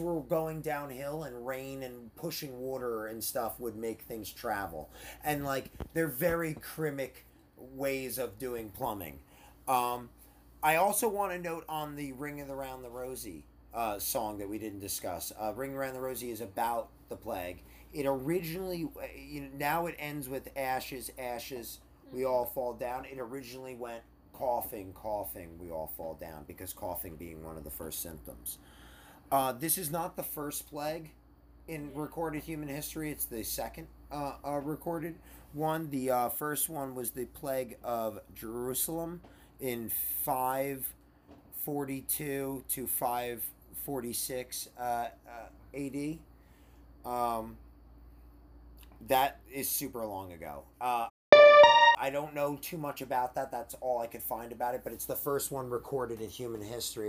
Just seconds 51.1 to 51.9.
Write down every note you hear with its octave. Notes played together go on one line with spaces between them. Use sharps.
D5
A#5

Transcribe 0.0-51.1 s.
were going downhill and rain and pushing water and stuff would make things travel. And like they're very crimic ways of doing plumbing. Um, I also want to note on the Ring of the Round the Rosie uh, song that we didn't discuss. Uh, Ring Around the Rosie is about the plague. It originally, uh, you know, now it ends with ashes, ashes, we all fall down. It originally went coughing, coughing, we all fall down because coughing being one of the first symptoms. Uh, this is not the first plague in recorded human history. It's the second uh, uh, recorded one. The uh, first one was the plague of Jerusalem in 542 to 546 uh, uh, AD. Um, that is super long ago. Uh,